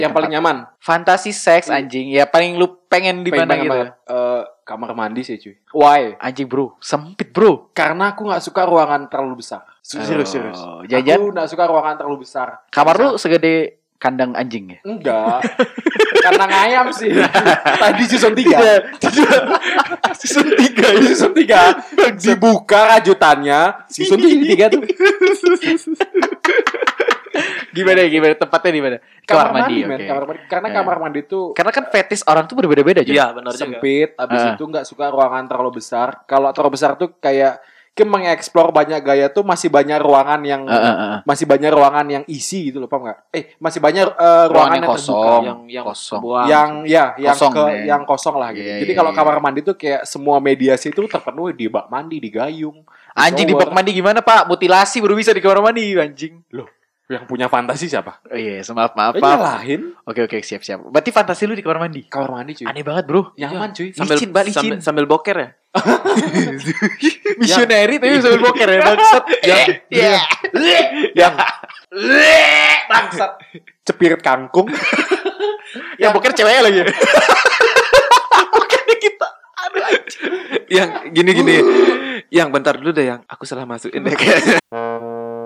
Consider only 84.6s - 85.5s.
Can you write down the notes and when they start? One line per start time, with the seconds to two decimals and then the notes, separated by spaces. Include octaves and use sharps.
84.72 A#2
85.00 A#2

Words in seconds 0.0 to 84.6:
Yang tempat. paling nyaman. fantasi seks anjing ya paling lu pengen di mana gitu. banget. Kamar mandi sih cuy. Why? Anjing bro, sempit bro. Karena aku nggak suka ruangan terlalu besar. Serius serius. Oh, Jajan Aku nggak suka ruangan terlalu besar. kamar lu segede kandang anjing ya. Enggak. Karena ngayam sih. Tadi season 3. Season 3 season 3 dibuka rajutannya season 3 tuh. Gimana gimana tempatnya di mana? Kamar, mandi, men, oke. kamar mandi. Karena Ya. kamar mandi tuh Karena kan fetis orang tuh berbeda-beda juga. Iya, benar juga. sempit, habis Ah. itu nggak suka ruangan terlalu besar. Kalau terlalu besar tuh kayak ke mengeksplor banyak gaya tuh masih banyak ruangan yang Heeh, heeh. masih banyak ruangan yang isi gitu loh, paham nggak? Eh, masih banyak eh, ruangan, Ruangan yang yang kosong. terbuka. yang yang Kosong. kebuang. yang ya yang Kosong, ke men. yang kosong lah gitu. Iya, Jadi iya, kalau iya. kamar mandi tuh kayak semua mediasi itu terpenuhi di bak mandi, di gayung. Anjing di bak mandi gimana pak? Mutilasi baru bisa di kamar mandi anjing. Yang punya fantasi siapa? Oh iya, maaf maaf Eh, maaf. nyalahin Oke oke siap siap. Berarti fantasi lu di kamar mandi? kamar mandi cuy. Aneh banget bro. Nyaman cuy. sambil licin, licin. sambil, sambil boker ya. Misioneri tapi sambil boker ya bangsat. Yang Iya. yang bangsat cepirit kangkung. Yang boker ceweknya lagi. Bukannya kita. Aduh yang gini gini. Yang bentar dulu deh yang aku salah masukin deh.